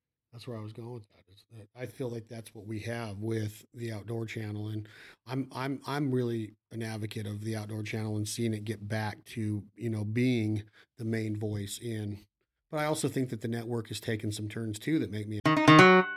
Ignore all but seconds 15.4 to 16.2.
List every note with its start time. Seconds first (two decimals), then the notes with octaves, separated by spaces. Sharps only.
15.45 D#3
15.57 D#4
15.68 D#3
15.79 F#3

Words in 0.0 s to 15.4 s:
That's where I was going with that. That I feel like that's what we have with the outdoor channel, and I'm I'm I'm really an advocate of the outdoor channel and seeing it get back to you know being the main voice in. But I also think that the network has taken some turns too that make me